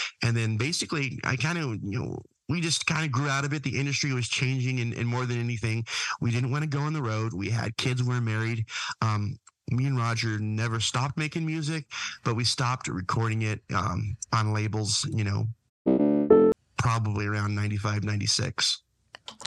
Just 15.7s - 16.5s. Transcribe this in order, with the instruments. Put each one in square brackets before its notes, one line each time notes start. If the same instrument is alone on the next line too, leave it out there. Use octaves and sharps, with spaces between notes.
[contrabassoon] C2
D2
[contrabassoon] F1 [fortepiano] A4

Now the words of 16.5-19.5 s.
probably around 95, 96.